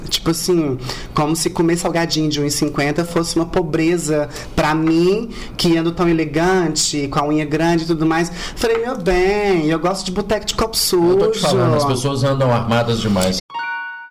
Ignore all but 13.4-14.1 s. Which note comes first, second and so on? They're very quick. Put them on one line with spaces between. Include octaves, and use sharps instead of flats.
C#6 A#5 F#6 D7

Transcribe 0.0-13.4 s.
Tipo assim, como se comer salgadinho de 1,50 fosse uma pobreza para mim, que ando tão elegante, com a unha grande e tudo mais. Falei, meu bem, eu gosto de boteco de copo sujo. Eu tô te falando, as pessoas andam armadas demais.